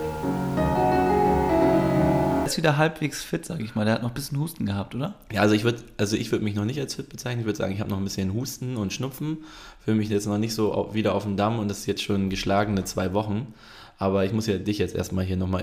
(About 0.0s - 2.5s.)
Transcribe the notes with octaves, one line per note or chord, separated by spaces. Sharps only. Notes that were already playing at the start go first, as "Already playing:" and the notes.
Already playing: D#2 A#4
C#3 F#3
D#2 D#5
F#4
C#3 F#3 F#4
G#4
D#2
E4
C#3 F#3 E4
D#4
D#2
C#3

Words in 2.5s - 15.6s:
ist wieder halbwegs fit, sag ich mal. Der hat noch ein bisschen Husten gehabt, oder? Ja, also ich würde also ich würde mich noch nicht als fit bezeichnen. Ich würde sagen, ich habe noch ein bisschen Husten und Schnupfen. Fühle mich jetzt noch nicht so wieder auf dem Damm und das ist jetzt schon geschlagene zwei Wochen. Aber ich muss ja dich jetzt erstmal hier nochmal